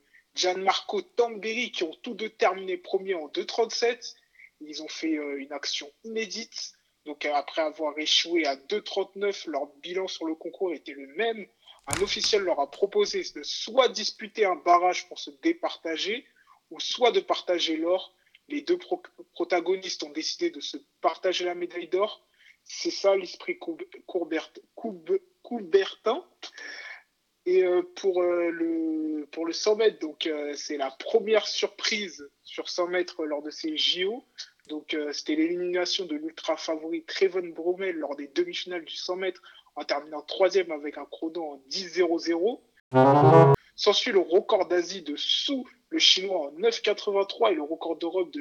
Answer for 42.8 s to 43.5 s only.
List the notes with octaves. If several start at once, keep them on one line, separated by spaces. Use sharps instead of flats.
C3
C#3
D3
C3 D#3
C#3 E3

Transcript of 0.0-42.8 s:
Gianmarco Tamberi qui ont tous deux terminé premier en 2,37. Ils ont fait une action inédite. Donc euh, après avoir échoué à 2,39, leur bilan sur le concours était le même. Un officiel leur a proposé de soit disputer un barrage pour se départager, ou soit de partager l'or. Les deux pro- protagonistes ont décidé de se partager la médaille d'or. C'est ça l'esprit Coubertin. Et euh, pour, euh, le, pour le 100 mètres, c'est la première surprise sur 100 mètres lors de ces JO. Donc euh, c'était l'élimination de l'ultra favori Trevon Bromel lors des demi-finales du 100 mètres en terminant troisième avec un chrono en 10-0-0.